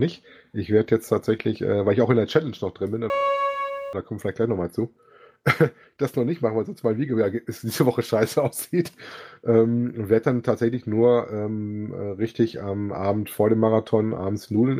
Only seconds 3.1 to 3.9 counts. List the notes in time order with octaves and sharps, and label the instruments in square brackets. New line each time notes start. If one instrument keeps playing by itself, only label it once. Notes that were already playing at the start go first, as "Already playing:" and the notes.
Already playing: [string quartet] C#5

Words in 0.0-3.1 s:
nicht. Ich werde jetzt tatsächlich, äh, weil ich auch in der Challenge noch drin bin, und